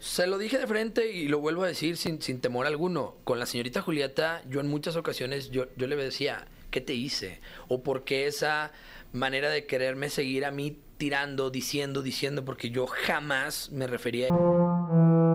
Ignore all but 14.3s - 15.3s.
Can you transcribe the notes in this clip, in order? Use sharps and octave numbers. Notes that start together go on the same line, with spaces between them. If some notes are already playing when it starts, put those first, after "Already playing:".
Already playing: F3
E3